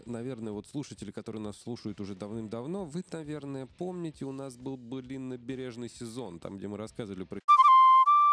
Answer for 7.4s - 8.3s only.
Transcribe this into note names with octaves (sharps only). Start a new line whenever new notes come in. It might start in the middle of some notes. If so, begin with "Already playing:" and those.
D6
C6
D6
C6
D6